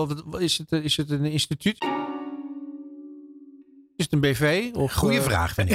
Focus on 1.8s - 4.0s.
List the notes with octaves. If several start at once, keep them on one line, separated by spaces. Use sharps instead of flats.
C#4 D4 F#4 A#5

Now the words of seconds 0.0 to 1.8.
is, het, is het een instituut?